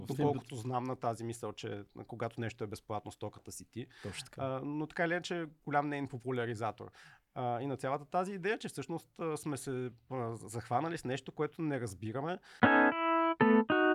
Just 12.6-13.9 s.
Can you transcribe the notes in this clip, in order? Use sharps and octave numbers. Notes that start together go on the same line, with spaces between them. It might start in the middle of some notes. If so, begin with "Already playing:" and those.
B3 C#4 D#4 A4 G#5
E4
A3 B3 A4
D#4 F#4